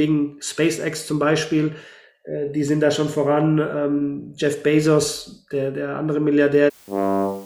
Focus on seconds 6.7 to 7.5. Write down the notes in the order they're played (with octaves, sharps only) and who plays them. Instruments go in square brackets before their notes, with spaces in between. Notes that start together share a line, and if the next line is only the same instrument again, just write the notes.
[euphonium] G2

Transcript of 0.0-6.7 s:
wegen SpaceX zum Beispiel. Äh, die sind da schon voran. Ähm, Jeff Bezos, der, der andere Milliardär,